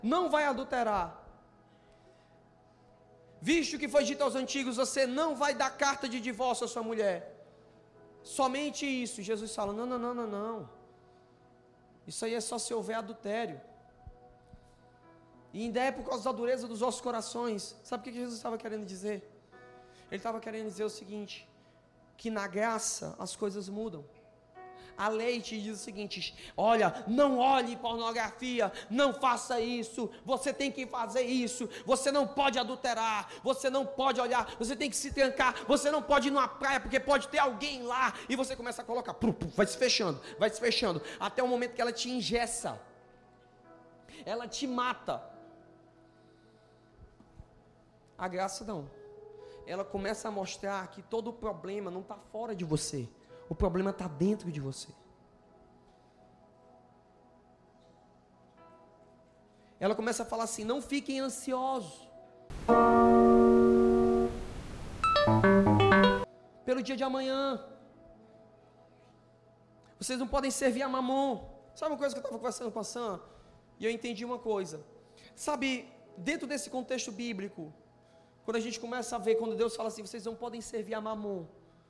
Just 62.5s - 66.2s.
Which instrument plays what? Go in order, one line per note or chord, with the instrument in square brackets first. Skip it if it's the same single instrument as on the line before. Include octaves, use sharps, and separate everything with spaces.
[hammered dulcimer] A#3 D#4 F#4 D5
[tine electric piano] E6
D5
A2
G3
G#2
G4
G3
B4